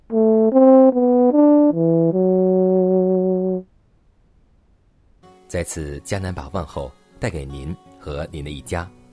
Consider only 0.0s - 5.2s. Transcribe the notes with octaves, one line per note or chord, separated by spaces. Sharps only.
A3
C4
B3
D4
E3
F#3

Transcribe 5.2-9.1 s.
在此，迦南把问候带给您和您的一家，